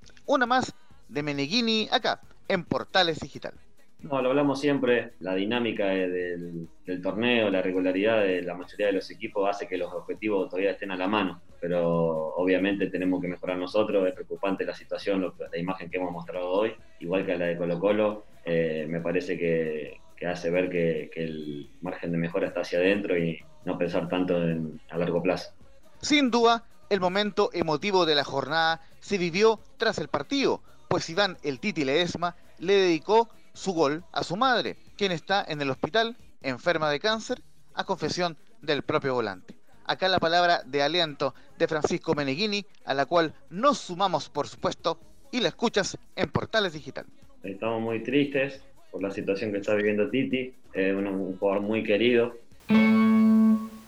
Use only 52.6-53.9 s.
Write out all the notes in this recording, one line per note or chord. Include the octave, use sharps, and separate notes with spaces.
A3 C#5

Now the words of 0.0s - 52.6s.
Una más de Meneghini acá, en Portales Digital. No, lo hablamos siempre, la dinámica del, torneo, la regularidad de la mayoría de los equipos hace que los objetivos todavía estén a la mano, pero obviamente tenemos que mejorar nosotros, es preocupante la situación, la imagen que hemos mostrado hoy, igual que la de Colo Colo, eh, me parece que, hace ver que, el margen de mejora está hacia adentro y no pensar tanto en, a largo plazo. Sin duda, el momento emotivo de la jornada se vivió tras el partido, pues Iván el Titi Ledesma le dedicó su gol a su madre, quien está en el hospital, enferma de cáncer, a confesión del propio volante. Acá la palabra de aliento de Francisco Meneghini, a la cual nos sumamos, por supuesto, y la escuchas en Portales Digital. Estamos muy tristes por la situación que está viviendo Titi, es un, jugador muy querido